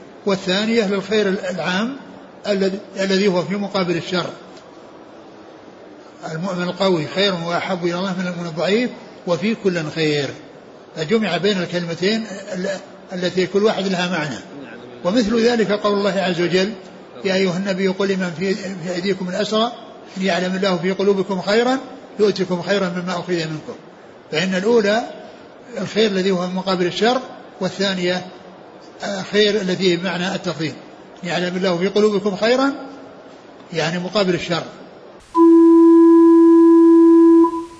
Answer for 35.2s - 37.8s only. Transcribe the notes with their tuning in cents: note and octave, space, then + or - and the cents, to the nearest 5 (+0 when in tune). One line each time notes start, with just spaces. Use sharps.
E4 +15